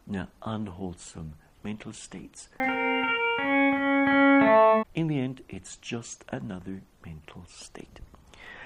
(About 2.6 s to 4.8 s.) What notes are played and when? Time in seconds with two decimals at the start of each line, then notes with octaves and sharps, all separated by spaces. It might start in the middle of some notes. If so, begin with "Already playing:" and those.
Already playing: C4
2.69 A#4
3.03 A#4
3.38 C#4
3.73 C#4
4.07 C#4
4.41 A3